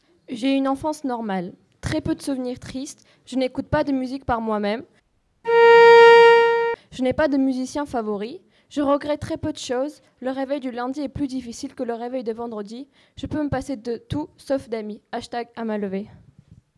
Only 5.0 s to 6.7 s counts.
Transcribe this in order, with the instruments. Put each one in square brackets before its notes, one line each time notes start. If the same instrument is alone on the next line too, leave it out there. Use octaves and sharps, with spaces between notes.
[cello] A#4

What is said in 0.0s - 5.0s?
J'ai une enfance normale. Très peu de souvenirs tristes. Je n'écoute pas de musique par moi-même.